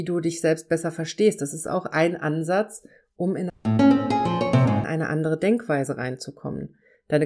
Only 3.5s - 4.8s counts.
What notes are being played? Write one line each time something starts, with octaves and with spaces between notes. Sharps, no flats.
A2
C#4
C4
G#4
F3
C#5
C3
G#2